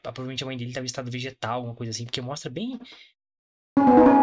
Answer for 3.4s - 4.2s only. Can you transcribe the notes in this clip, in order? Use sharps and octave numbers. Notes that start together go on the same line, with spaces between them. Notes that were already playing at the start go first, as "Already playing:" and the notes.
C#4
B3
D#4
C#4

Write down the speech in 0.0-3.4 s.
Provavelmente a mãe dele estava em estado vegetal, alguma coisa assim. Porque mostra bem.